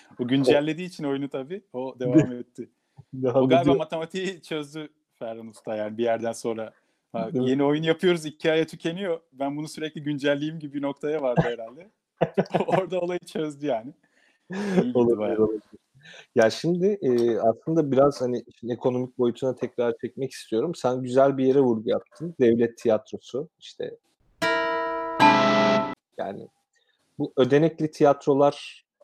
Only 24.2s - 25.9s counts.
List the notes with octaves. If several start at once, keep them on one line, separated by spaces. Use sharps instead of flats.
E4 A#4
C3 G#3 D4 E5 A5 B5